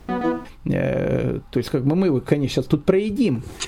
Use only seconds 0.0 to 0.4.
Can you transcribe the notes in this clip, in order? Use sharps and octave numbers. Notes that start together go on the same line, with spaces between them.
F#3 B3
E3 B3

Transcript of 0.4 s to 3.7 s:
то есть как бы мы его, конечно, сейчас тут проедим,